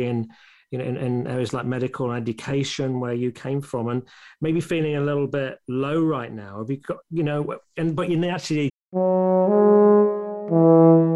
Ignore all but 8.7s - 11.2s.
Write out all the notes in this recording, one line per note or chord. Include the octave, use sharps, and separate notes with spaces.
F#3
G#3
E3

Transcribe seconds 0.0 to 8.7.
in you know in, in, areas like medical and education where you came from, and maybe feeling a little bit low right now. Have you got you know, and but you need actually